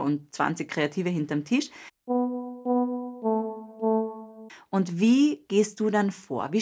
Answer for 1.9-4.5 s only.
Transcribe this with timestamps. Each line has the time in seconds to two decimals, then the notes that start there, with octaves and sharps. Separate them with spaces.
2.09 B3
2.66 B3
3.24 A3
3.82 A3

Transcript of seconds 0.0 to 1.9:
und 20 Kreative hinterm Tisch.